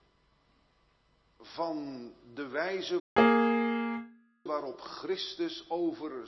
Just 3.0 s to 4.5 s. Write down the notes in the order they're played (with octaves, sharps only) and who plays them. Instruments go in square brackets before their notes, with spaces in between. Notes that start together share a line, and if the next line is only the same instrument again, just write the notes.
[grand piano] A#3 G#4